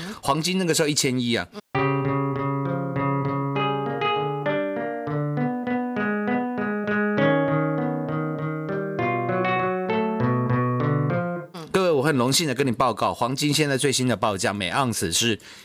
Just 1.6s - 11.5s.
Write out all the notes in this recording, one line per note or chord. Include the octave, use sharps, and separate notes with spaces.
C#3 G4
C#3
C#3
F3
C#3
C#3
G3 G#4
A#3
G#4
D3
G3 D4
A#3
D3
B3
B3
G#3
B3
G#3
G#3
D#3 C#4
D#3
B3
D#3
D#3
G3
B2 F4
F#3
F#4
F#3
A3 A4
B2
B2
D3
F3